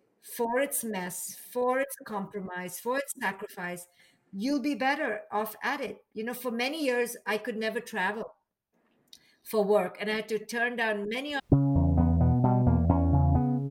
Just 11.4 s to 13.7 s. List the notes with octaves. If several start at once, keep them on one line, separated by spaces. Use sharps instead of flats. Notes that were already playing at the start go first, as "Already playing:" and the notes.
C#3 C#4
E2
E2 B3
B2 B3
B2 G3
E2 A#3
E2 C#4
C#3
C#3 B3